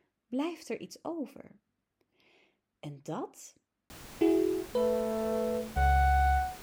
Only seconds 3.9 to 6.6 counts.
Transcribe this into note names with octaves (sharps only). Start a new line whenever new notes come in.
E4 F#4 G#4
A3 B4
C#2 F#5